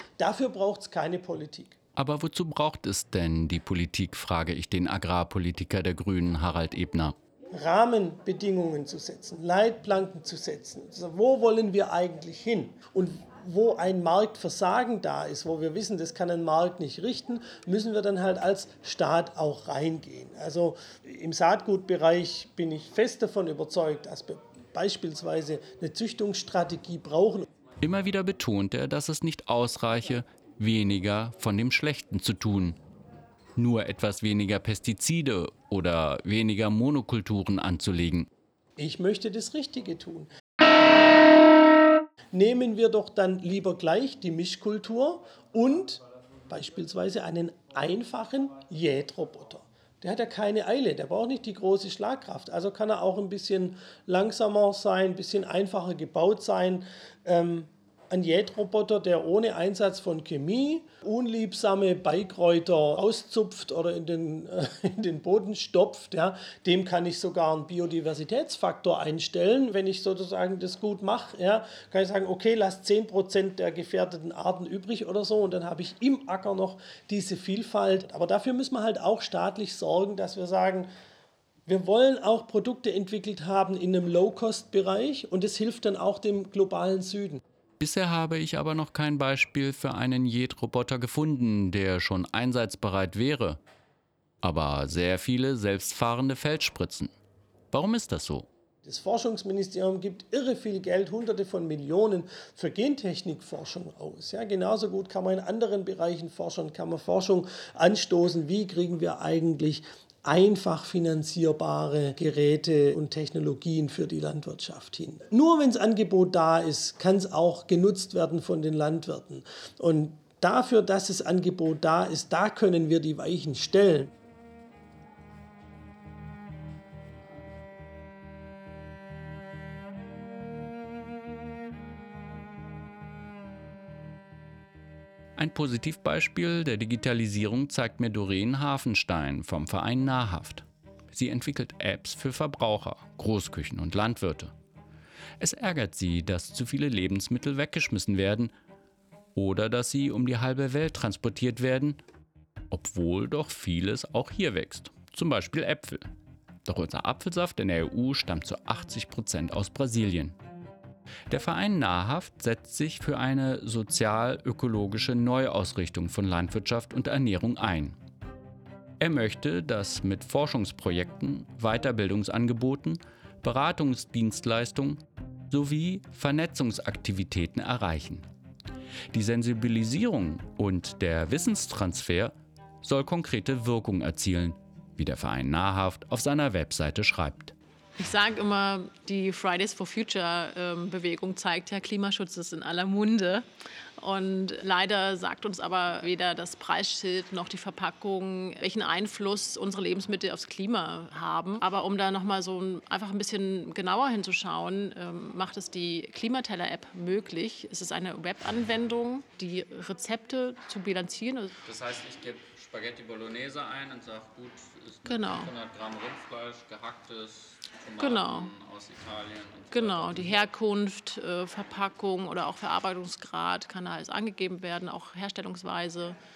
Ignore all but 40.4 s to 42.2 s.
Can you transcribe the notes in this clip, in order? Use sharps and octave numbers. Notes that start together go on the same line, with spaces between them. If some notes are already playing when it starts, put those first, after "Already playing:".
D#4 E5